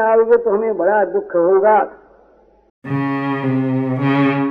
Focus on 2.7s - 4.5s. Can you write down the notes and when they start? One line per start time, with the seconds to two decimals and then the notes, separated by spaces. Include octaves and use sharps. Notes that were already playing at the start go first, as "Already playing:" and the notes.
2.88 C#3
3.43 C3
4.00 C#3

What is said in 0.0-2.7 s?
आओगे तो हमें बड़ा दुख होगा।